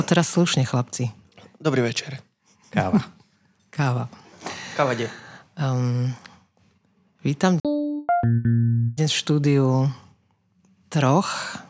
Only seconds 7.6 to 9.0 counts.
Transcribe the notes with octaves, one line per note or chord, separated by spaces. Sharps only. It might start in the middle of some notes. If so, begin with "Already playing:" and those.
D4
F5
A#2
A#2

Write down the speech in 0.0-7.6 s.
odteraz slušne, chlapci. Dobrý večer. Káva. Káva. Káva kde? Um, vítam